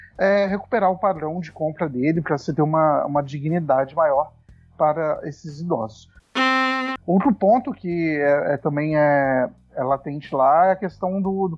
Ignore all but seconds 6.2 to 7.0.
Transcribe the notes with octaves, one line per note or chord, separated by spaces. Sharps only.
C4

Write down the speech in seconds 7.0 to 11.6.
Outro ponto que é, é, também é, é, latente lá é a questão do, do,